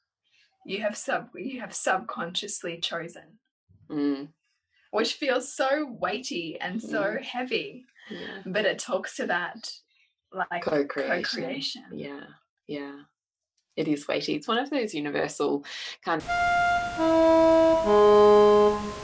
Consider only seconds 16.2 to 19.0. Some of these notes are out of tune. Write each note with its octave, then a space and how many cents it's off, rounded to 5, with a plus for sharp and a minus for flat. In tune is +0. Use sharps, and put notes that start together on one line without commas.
F5 +5
E4 -25
G#3 +5